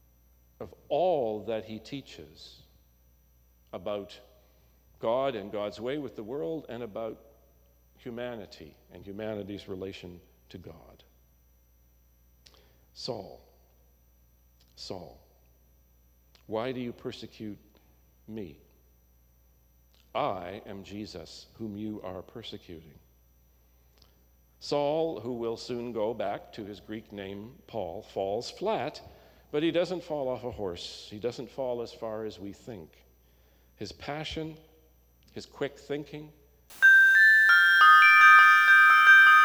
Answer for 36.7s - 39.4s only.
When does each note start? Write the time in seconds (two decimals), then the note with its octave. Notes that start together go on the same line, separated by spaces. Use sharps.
36.83 G6
37.15 A6
37.49 F6
37.81 D#6
38.02 D7
38.21 G6
38.39 D#6
38.68 G6
38.90 E6
39.07 G6
39.27 D#6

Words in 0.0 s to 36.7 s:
of all that he teaches about God and God's way with the world and about humanity and humanity's relation to God. Saul, Saul, why do you persecute me? I am Jesus, whom you are persecuting. Saul, who will soon go back to his Greek name, Paul, falls flat, but he doesn't fall off a horse. He doesn't fall as far as we think. His passion his quick thinking,